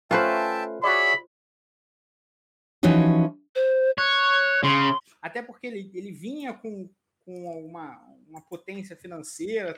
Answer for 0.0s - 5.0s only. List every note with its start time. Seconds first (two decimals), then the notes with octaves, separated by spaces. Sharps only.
0.11 A3 C#4 F4 B4 C5 E5 G5 A5
0.84 F#4 G#4 C#5 D5 E5 B5
2.83 E3 F3 C#4 D#4 F#4
3.56 C5
3.98 C#5 F#6
4.63 C#3 C6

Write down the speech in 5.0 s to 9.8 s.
até porque ele, ele vinha com, com uma, uma potência financeira